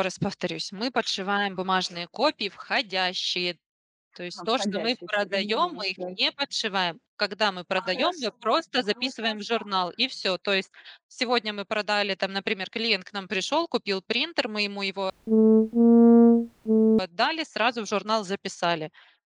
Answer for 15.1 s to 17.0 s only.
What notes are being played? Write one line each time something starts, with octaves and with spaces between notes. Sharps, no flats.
A3
A#3
A3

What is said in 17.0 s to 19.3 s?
отдали, сразу в журнал записали.